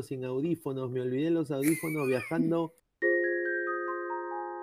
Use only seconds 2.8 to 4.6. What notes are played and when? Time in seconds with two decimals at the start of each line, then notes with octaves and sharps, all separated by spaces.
3.02 F4 G#4 C5 A#6
3.24 G#6
3.45 G6
3.67 D#6
3.88 C6
4.10 A#5
4.31 G#5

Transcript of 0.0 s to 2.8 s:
sin audífonos, me olvidé los audífonos viajando